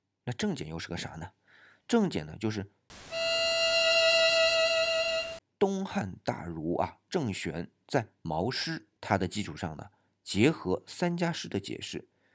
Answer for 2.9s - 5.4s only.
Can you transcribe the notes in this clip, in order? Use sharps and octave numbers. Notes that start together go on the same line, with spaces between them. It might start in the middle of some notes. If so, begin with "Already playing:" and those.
E5 F6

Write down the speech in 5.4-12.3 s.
东汉大儒啊郑玄在毛诗他的基础上呢，结合三家诗的解释。